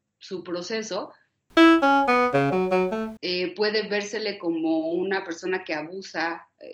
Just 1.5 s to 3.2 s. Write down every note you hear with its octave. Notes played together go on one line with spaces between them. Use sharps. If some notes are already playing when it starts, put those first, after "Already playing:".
E4
C#4
B3
C#3
F#3
F#3
A3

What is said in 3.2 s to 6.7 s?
puede vérsele como una persona que abusa,